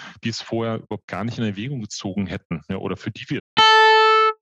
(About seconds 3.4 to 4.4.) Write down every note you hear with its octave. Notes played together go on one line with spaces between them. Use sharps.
A4